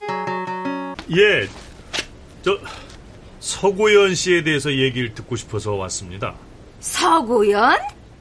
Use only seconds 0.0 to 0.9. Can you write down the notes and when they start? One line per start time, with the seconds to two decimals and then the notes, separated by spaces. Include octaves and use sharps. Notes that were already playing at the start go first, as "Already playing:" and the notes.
Already playing: G#4
0.08 F#3
0.27 F#3
0.47 F#3
0.65 C#4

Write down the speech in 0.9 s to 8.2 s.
예. 저 서고연 씨에 대해서 얘기를 듣고 싶어서 왔습니다. 서고연?